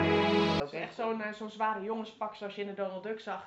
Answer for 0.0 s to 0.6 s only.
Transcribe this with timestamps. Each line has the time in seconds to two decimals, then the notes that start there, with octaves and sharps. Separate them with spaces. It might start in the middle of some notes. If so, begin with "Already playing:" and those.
Already playing: F#2 E3 G#3 E4 G#4
0.17 E4 G#4